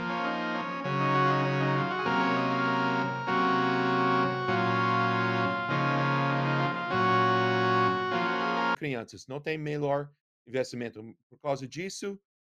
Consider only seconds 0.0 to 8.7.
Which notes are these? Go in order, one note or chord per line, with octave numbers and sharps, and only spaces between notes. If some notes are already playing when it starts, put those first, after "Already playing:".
Already playing: F3 A#3
C#4
D#4
C#4
C#3 F#3 C#4
D#4
F#4
F4
D#4
C#4
D#4
F4
F#4
G#4
C3 F#3 A#3 C#4 A#4
C#5
D#5
F5
A#4
C3 F#3 A#3 C#4 F#4
A#2 F#3 C#4 F4
C#3 F3 A#3 C#4 D#4
C#4
D#4
D#4
F4
F4
A#2 F#3 C#4 F#4
F3 A#3 C#4 F4
F#4
G#4
A#4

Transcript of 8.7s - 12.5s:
crianças. Não tem melhor investimento. Por causa disso,